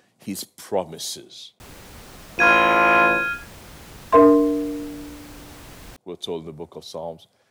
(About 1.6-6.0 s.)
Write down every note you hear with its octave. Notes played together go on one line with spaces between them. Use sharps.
A1 F4 F6 G#6 D#7
D4 A#4 E5 C6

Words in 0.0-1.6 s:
his promises.